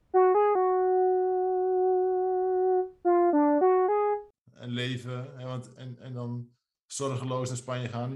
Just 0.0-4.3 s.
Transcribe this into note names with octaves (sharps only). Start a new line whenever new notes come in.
F#4
G#4
F#4
F4
D4
F#4
G#4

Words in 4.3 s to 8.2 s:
en leven, hè, want, en, en dan zorgeloos naar Spanje gaan.